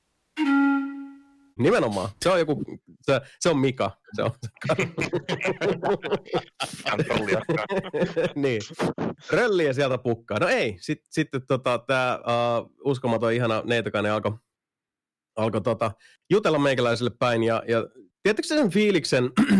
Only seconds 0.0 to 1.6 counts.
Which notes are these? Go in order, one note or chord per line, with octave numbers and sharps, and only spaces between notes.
D#4
C#4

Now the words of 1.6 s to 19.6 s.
nimenomaan. Se on joku, se, se on Mika. Se on, niin. Rölliä sieltä pukkaa. No ei, sitten sit, tota, tämä uh, uskomaton ihana neitokainen alkoi alko, tota, jutella meikäläiselle päin. Ja, ja tiedättekö sen fiiliksen,